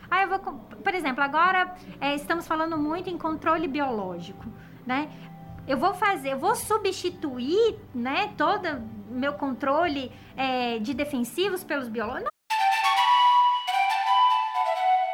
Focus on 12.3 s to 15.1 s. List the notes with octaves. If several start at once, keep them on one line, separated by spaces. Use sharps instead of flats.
A5
G5
A5
C#6
B5
F#5
G5
A5
B5
A5
F#5
E5
F#5